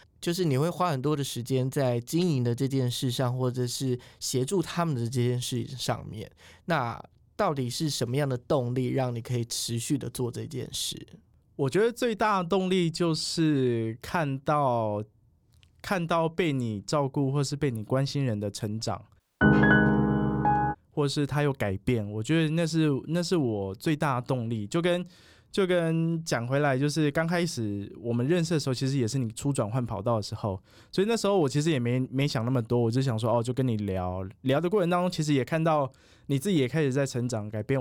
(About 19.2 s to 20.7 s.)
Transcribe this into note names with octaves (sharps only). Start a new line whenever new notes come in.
C#2 C3 D#3 G#3 F#6
G#6
F#6
G#5